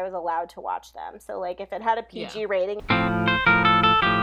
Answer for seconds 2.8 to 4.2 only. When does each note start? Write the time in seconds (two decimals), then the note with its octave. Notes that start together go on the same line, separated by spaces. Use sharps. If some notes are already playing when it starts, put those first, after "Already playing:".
2.90 A2 F3 C4
3.28 C5
3.47 A2 F3 A#4
3.65 A4
3.83 A4
4.02 A2 F3 G4